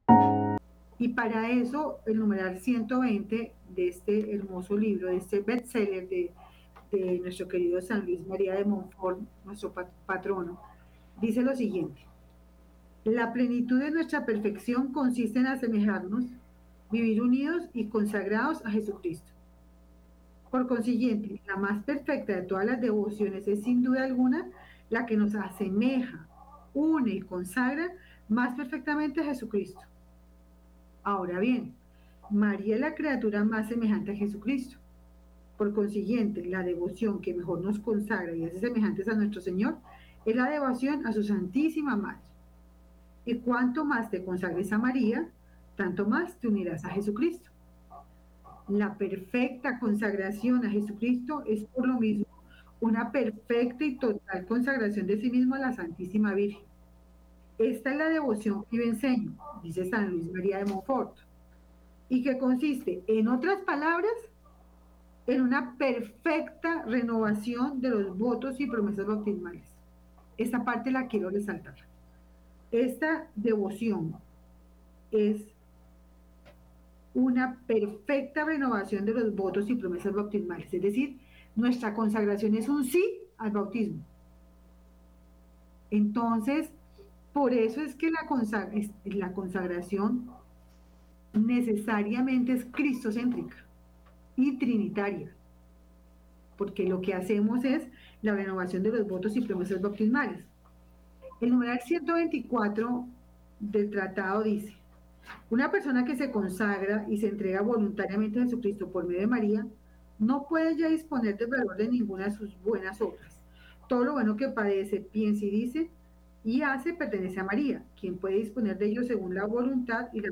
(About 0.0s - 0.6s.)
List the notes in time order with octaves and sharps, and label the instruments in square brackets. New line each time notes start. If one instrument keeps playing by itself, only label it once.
[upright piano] G#2 G#3 C#4 F#5 A#5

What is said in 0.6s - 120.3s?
Y para eso, el numeral 120 de este hermoso libro, de este bestseller de nuestro querido San Luis María de Montfort, nuestro patrono, dice lo siguiente. La plenitud de nuestra perfección consiste en asemejarnos, vivir unidos y consagrados a Jesucristo. Por consiguiente, la más perfecta de todas las devociones es sin duda alguna la que nos asemeja, une y consagra más perfectamente a Jesucristo. Ahora bien, María es la criatura más semejante a Jesucristo. Por consiguiente, la devoción que mejor nos consagra y hace semejantes a nuestro Señor es la devoción a su Santísima Madre. Y cuanto más te consagres a María, tanto más te unirás a Jesucristo. La perfecta consagración a Jesucristo es por lo mismo una perfecta y total consagración de sí mismo a la Santísima Virgen. Esta es la devoción que yo enseño, dice San Luis María de Montfort, y que consiste, en otras palabras, en una perfecta renovación de los votos y promesas bautismales. Esta parte la quiero resaltar. Esta devoción es una perfecta renovación de los votos y promesas bautismales. Es decir, nuestra consagración es un sí al bautismo. Entonces, por eso es que la, la consagración necesariamente es cristocéntrica y trinitaria, porque lo que hacemos es la renovación de los votos y promesas bautismales. El numeral 124 del tratado dice, una persona que se consagra y se entrega voluntariamente a Jesucristo por medio de María, no puede ya disponer del valor de ninguna de sus buenas obras. Todo lo bueno que padece, piensa y dice y hace pertenece a María, quien puede disponer de ello según la voluntad y la